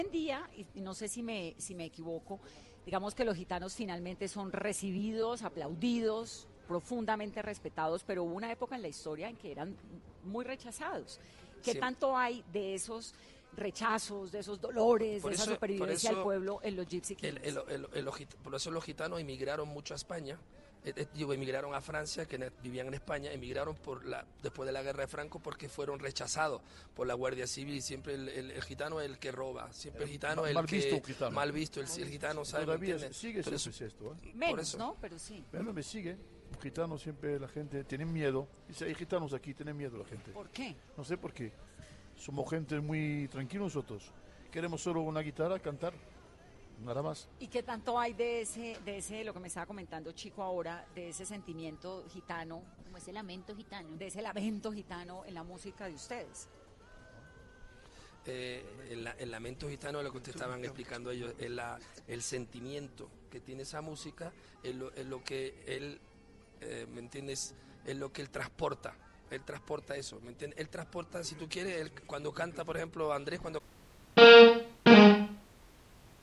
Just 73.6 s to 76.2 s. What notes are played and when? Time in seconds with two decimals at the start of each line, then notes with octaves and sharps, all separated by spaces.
74.18 A#3
74.87 A#3
74.93 G#3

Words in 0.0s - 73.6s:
en día, y y no sé si me, si me equivoco, digamos que los gitanos finalmente son recibidos, aplaudidos, profundamente respetados, pero hubo una época en la historia en que eran muy rechazados. ¿Qué Sí. tanto hay de esos rechazos, de esos dolores, Por de esa eso- supervivencia del eso pueblo en los Gypsy Kings. El- el- por eso los gitanos emigraron mucho a España. Eh, eh, digo, emigraron a Francia, que ne- vivían en España, emigraron por la, después de la guerra de Franco porque fueron rechazados por la Guardia Civil. Siempre el, el- el gitano es el que roba, siempre el gitano es el mal que... visto un gitano. Mal visto, el, el gitano, ¿sabe? ¿me Todavía entiendes? sigue Pero siendo esto, ¿eh? Menos, eso. ¿no? Pero sí. Bueno, me sigue. Un gitano siempre la gente tiene miedo. Dice, hay gitanos aquí, tienen miedo la gente. ¿Por qué? No sé por qué. Somos gente muy tranquila nosotros. Queremos solo una guitarra, cantar. Nada más. ¿Y qué tanto hay de ese, de ese, lo que me estaba comentando Chico ahora, de ese sentimiento gitano? Como ese lamento gitano. De ese lamento gitano en la música de ustedes. Eh, el, la- el lamento gitano, lo que ustedes estaban explicando ellos, es la, el sentimiento que tiene esa música, es lo, es lo que él, eh, ¿me entiendes? Es lo que él transporta. Él transporta eso, ¿me entiendes? Él transporta, si tú quieres, él, cuando canta, por ejemplo, Andrés, cuando